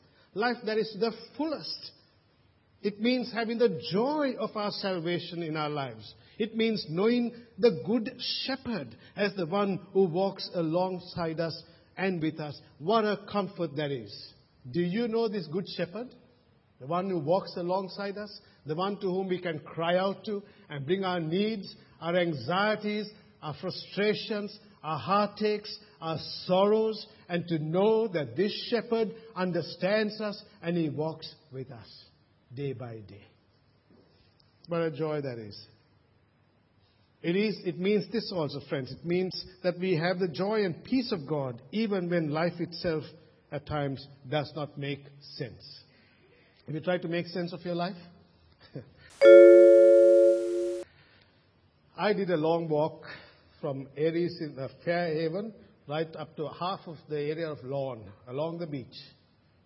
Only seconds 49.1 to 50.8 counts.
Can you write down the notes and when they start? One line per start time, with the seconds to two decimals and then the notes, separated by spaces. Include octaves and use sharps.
49.21 F4 A4 C#5